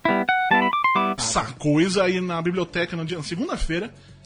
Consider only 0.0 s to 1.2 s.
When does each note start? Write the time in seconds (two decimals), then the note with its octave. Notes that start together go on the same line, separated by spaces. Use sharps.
0.05 G3 B3 E4
0.29 F#5
0.51 G3 B3 E4 A5
0.62 B5
0.73 D6
0.84 C6
0.95 G3 B3 E4 D6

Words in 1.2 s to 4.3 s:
essa coisa aí na biblioteca no dia. na Segunda-feira.